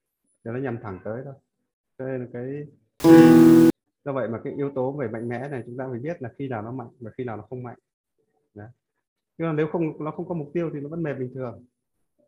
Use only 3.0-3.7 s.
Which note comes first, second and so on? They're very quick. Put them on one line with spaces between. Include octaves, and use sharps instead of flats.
E3 B2 D#3 B3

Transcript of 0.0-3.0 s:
Để nó nhằm thẳng tới thôi. Cho nên là cái,